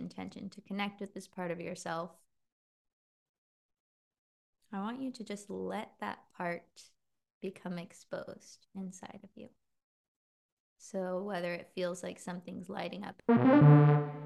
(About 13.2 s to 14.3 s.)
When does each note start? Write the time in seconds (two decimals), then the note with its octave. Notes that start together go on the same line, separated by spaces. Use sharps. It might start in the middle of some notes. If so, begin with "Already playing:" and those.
13.29 A#3
13.37 B2
13.45 C4
13.53 D4
13.61 D3